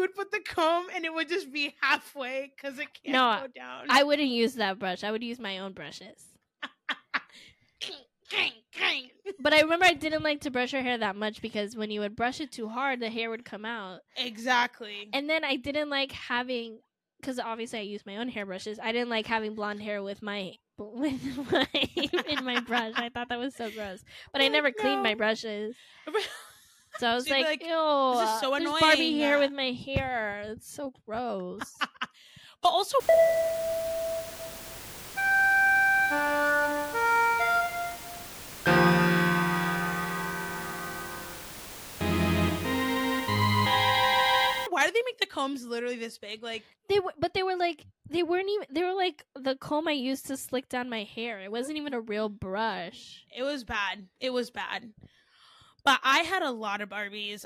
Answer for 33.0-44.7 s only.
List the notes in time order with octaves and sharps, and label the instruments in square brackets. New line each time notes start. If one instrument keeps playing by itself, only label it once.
[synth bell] E5
[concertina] G5
D4
A#4
F5
[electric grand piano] D#2 F3 G6
[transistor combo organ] F2 E3 G#3 D#4
C4 A#4
G#2 B5 C6
C5 G5 G#5 A#5 B5